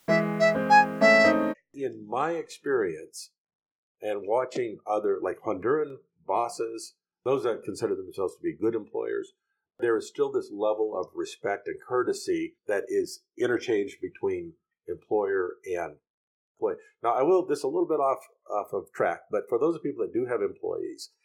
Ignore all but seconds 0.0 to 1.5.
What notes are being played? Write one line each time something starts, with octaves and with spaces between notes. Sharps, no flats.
E3 G#3 E5
E5
G#3 C4
G#5
A3 C#4 E5
C4 D#4